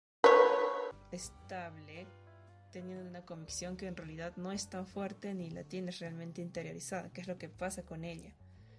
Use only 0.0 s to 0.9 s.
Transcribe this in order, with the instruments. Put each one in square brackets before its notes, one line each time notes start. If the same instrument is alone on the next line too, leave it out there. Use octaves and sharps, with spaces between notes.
[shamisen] B4 C#5